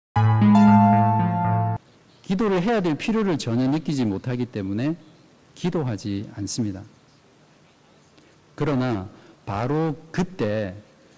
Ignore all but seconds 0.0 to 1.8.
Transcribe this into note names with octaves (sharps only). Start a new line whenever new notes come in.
A2 G#5 B5
G#3
F5 A5
A2
A2
F3
A2